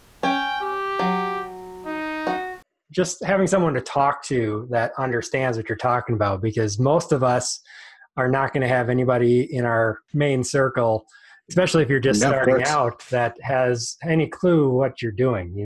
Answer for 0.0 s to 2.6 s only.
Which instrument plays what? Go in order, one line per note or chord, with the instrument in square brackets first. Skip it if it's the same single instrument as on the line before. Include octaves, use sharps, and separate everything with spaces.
[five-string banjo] C#4 [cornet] G5
[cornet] G4
[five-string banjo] F#3
[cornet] D#4
[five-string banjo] F#4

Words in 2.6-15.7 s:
just having someone to talk to that understands what you're talking about because most of us are not going to have anybody in our main circle especially if you're just yeah, starting out that has any clue what you're doing you